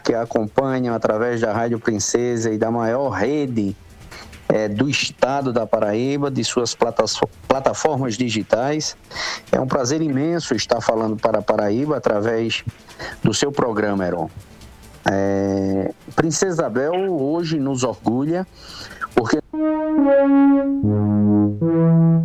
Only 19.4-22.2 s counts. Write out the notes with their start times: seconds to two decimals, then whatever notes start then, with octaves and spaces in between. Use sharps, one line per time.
19.53 D#4
19.98 C#4
20.83 G#2
21.61 E3